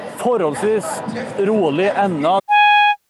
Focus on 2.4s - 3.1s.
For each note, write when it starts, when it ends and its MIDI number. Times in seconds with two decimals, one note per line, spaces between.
2.49 2.91 80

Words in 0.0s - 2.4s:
Forholdsvis rolig ennå.